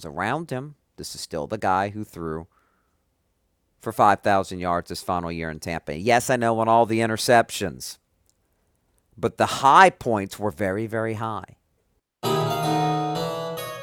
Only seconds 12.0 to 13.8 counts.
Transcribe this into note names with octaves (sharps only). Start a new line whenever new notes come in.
A#2 D#3 E4 G4 G#4
D#3 F5
D#2 D3 D#4 D#6
E3 D4
C#5 D#5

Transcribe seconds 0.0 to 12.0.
around him, this is still the guy who threw for 5,000 yards this final year in Tampa. Yes, I know on all the interceptions, but the high points were very, very high.